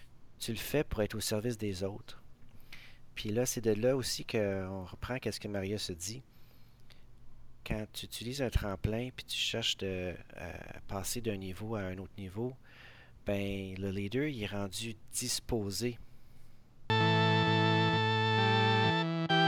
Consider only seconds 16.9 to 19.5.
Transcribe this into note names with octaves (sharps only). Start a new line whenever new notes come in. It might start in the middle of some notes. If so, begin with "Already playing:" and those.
Already playing: A2 A4 A5
E3
A2
A2
G3
E3
E3 G4 G5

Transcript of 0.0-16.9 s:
tu le fais pour être au service des autres. Puis là, c'est de là aussi qu'on reprend ce que Maria se dit. Quand tu utilises un tremplin puis tu cherches de passer d'un niveau à un autre niveau, ben le leader est rendu disposé